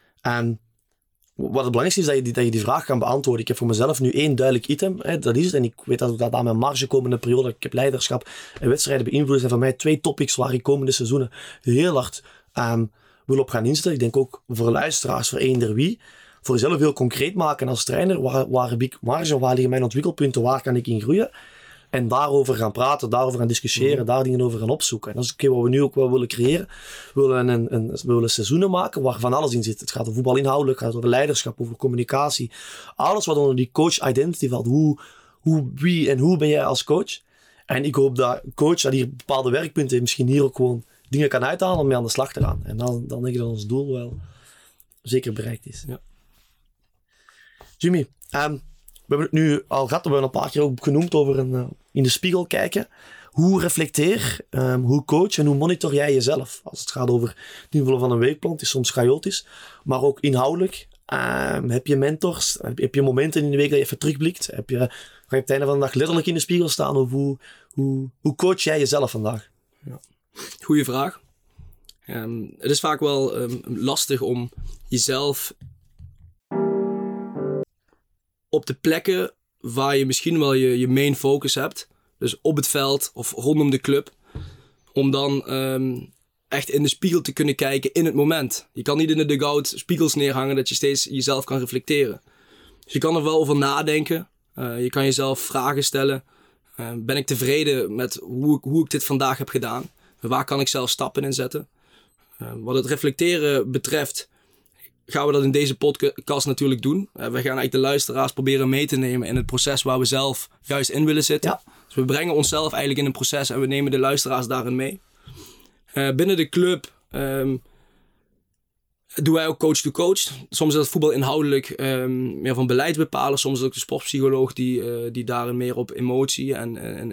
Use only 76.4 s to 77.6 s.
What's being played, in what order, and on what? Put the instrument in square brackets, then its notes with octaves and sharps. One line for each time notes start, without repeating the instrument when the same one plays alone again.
[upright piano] E3 G3 A#3
D3 G3 C4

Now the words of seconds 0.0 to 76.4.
En wat het belangrijkste is dat je, die, dat je die vraag kan beantwoorden. Ik heb voor mezelf nu één duidelijk item. Hè, dat is het. En ik weet dat dat aan mijn marge komende periode. Ik heb leiderschap en wedstrijden beïnvloed. zijn voor mij twee topics waar ik komende seizoenen heel hard um, wil op gaan instellen. Ik denk ook voor luisteraars, voor eender wie. Voor jezelf heel concreet maken als trainer. Waar, waar heb ik marge? Waar liggen mijn ontwikkelpunten? Waar kan ik in groeien? En daarover gaan praten, daarover gaan discussiëren, mhm. daar dingen over gaan opzoeken. En dat is oké wat we nu ook wel willen creëren. We willen, een, een, we willen seizoenen maken waar van alles in zit. Het gaat over voetbal inhoudelijk, het gaat over leiderschap, over communicatie. Alles wat onder die coach identity valt. Hoe, hoe, wie en hoe ben jij als coach? En ik hoop dat coach dat hier bepaalde werkpunten misschien hier ook gewoon dingen kan uithalen om mee aan de slag te gaan. En dan, dan denk ik dat ons doel wel zeker bereikt is. Ja. Jimmy, um, we hebben het nu al gehad, we hebben een paar keer ook genoemd over een, uh, in de spiegel kijken. Hoe reflecteer, um, hoe coach en hoe monitor jij jezelf? Als het gaat over het invullen van een weekplan, het is soms chaotisch, maar ook inhoudelijk. Ehm, heb je mentors? Heb, je momenten in de week dat je even terugblikt? Heb je, ga je op het einde van de dag letterlijk in de spiegel staan? Of hoe, hoe, hoe coach jij jezelf vandaag? Ja. Goeie vraag. Ehm, het is vaak wel ehm, lastig om jezelf